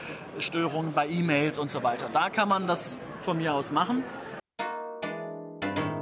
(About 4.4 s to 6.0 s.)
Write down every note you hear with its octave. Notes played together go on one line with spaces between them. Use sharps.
A#3 D#4 F4 F#4
E3 G#3 D4 D5
G2 C4 F4 B4 F5 A5
A2 D#3 G#3 A3 D#4 E4